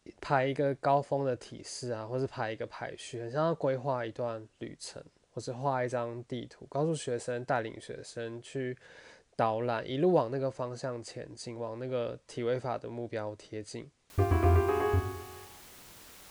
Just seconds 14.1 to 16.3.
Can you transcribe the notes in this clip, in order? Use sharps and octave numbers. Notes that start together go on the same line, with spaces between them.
G2 F4 G4
F2 E4 F#4
F2 F4 G4
F4 G4
F#4 G#4
F#4 G#4
F#2